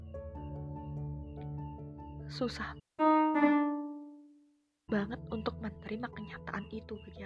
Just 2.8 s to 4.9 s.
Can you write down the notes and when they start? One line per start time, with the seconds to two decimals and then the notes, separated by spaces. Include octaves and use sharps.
2.99 D#4
3.35 D4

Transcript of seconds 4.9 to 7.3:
banget untuk menerima kenyataan itu bagi